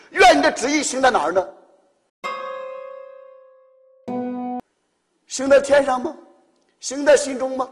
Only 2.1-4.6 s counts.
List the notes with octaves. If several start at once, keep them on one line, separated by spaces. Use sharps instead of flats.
C5 C#5 D#6
B3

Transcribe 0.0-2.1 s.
愿你的旨意行在哪儿呢？